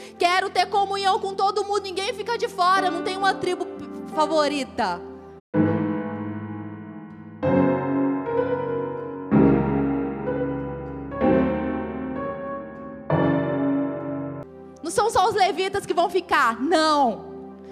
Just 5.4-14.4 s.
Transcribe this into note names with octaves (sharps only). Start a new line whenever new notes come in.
G#2 E3 A3 B4
F#2 C#3 F#3 B3 C5
A#4
B4
C#2 C#3 E3 G3 A#3 A#4
B4
C#5
D#2 D#3 F#3 A3 C4 C5
C#5
F#2 C#3 E3 D5